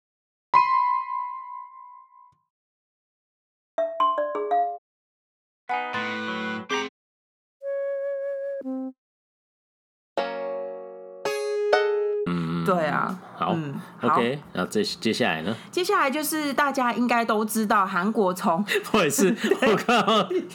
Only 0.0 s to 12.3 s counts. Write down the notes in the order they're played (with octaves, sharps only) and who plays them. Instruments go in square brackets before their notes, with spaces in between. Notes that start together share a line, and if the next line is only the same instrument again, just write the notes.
[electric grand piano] B5 C6 D#7
[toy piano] E5
C6
D5
G#4
F5
[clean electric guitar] B3 D#4 [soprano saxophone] B4 [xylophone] F#5 G#5
[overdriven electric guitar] A2 [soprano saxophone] B4 [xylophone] C6 A6
[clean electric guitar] F#3
[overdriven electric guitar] C4 F#5 [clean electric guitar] G4 G5 A#5 [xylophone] G#4 [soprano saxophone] D6
[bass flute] C#5
C4
[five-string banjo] F#3 A#3 C#4
[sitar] G#4 [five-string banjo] C#5
[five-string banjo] A4 D#5 F#5